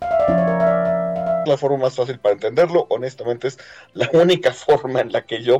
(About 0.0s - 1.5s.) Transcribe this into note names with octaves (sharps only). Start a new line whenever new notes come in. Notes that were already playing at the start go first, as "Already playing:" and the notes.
F5
E5
D5
F3 C#4 E4 C#5
C#5
A#4
E5
D5
E5
F5
E5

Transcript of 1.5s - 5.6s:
la forma más fácil para entenderlo, honestamente es la única forma en la que yo